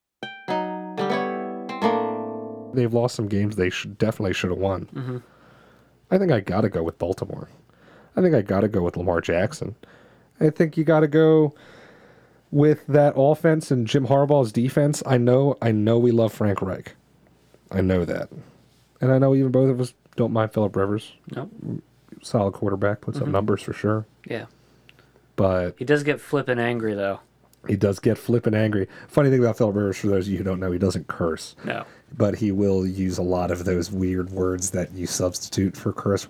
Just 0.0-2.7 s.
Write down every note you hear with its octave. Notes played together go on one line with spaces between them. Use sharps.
G5
F#3 D#4
D3 G3 G4
B3 E4 C#5
C4
A2 A3 A#3 D4